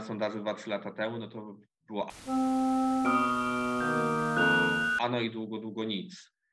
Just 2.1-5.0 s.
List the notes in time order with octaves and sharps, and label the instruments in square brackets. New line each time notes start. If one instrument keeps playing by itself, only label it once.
[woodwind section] C4
[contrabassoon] B2 [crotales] D#6 F6 D7
[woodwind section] D#3 A#3 [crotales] G6
[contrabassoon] F2 [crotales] F#6 F7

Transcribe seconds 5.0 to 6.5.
ANO i długo, długo nic.